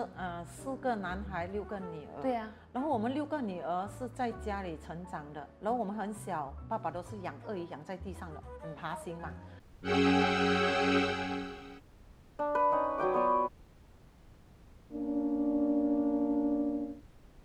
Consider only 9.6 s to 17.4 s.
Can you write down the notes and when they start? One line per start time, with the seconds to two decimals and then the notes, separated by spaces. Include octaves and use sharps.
9.81 F#2 C#4 G#4 F#5 G5 E6
12.39 D4
12.55 B4
12.72 C#4 D#4 F#5
12.98 F#3 B4 G5 D6
13.14 B3 F4 C#5 D5
14.92 A#3 C#4 D4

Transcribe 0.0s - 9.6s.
呃四个男孩，六个女儿。对啊，然后我们六个女儿是在家里成长的，然后我们很小，爸爸都是养鳄鱼养在地上的，很爬行嘛。